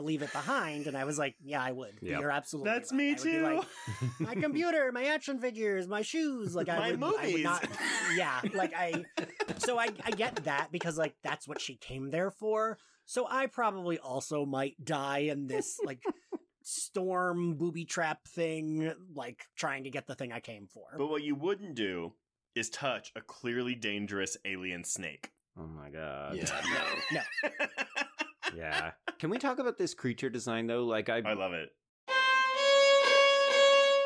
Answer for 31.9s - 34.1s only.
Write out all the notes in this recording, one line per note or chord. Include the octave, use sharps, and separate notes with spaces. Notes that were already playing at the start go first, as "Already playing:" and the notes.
C5
C#5
C#5
C#5